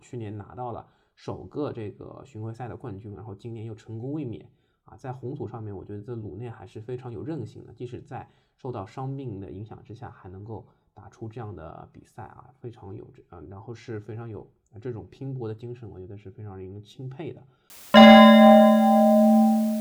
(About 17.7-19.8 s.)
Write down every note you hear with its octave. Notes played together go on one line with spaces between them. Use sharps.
A3 D#5 G5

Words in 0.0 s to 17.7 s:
去年拿到了首个这个巡回赛的冠军，然后今年又成功卫冕啊，在红土上面，我觉得这鲁内还是非常有韧性的，即使在受到伤病的影响之下，还能够打出这样的比赛啊，非常有这啊，然后是非常有这种拼搏的精神，我觉得是非常令人钦佩的